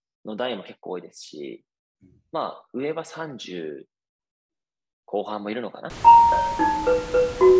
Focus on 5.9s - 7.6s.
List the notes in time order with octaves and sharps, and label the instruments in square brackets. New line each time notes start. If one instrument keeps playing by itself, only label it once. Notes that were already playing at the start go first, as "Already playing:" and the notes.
[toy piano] A#5
C#5
D#4
B4
B4
F#4